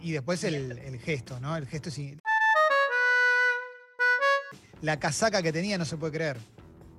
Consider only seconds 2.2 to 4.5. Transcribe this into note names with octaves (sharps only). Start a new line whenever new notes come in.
A5
A5
D#5
C#5
B4
B4
C#5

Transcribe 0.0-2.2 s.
Y después el, el gesto, ¿no? El gesto,